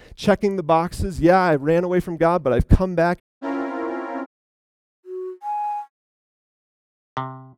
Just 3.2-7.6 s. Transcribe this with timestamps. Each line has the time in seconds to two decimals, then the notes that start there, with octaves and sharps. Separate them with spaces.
3.41 C4 C#4 E4 F4 A#4
5.05 F#4
5.43 G#5
7.17 C3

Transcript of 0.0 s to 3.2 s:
checking the boxes. Yeah, I ran away from God, but I've come back.